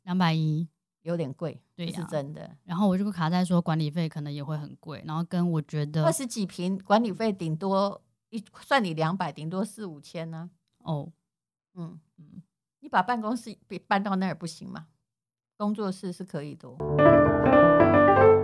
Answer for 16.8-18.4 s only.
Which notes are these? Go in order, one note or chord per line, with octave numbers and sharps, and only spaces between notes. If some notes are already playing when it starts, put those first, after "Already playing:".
Already playing: D2
D3
D4
E1 E4
D4
C2 D4
C2 C4
D4
E3
G1 E4
G1 D4
G4
G1 A4 C5